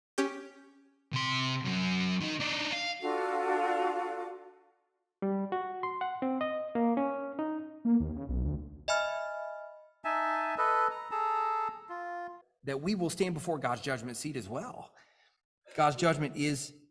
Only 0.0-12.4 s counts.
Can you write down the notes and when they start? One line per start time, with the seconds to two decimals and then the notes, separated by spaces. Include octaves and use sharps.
0.18 C#4 G4
1.13 C3 C6
1.65 F#2 F#3
2.21 D#3 D#4
2.40 D4 D#4
2.73 F5
3.01 D4 F4 F#4 A4
5.22 G3
5.52 F#4
5.83 C6
6.01 F#5
6.22 C4
6.41 D#5
6.75 A#3
6.97 C#4
7.39 D#4
7.85 A#3
8.00 D#2
8.16 C#3
8.29 B1
8.45 D2
8.88 D#5 E5 G#5 B5 F6
10.05 D#4 E5 G#5 A5
10.58 A4 B4 D#5
10.91 A#5
11.11 G#4 A4 A5 A#5
11.89 F4